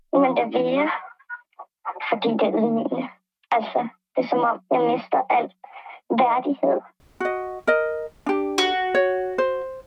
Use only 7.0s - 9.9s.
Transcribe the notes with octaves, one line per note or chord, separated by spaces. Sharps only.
F#4 D#5
A#4 D#5
D4 G4
F#4
C#5
C5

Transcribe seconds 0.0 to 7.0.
Men det vil jeg, fordi det er ydmygende. Altså, det er som om, jeg mister al værdighed,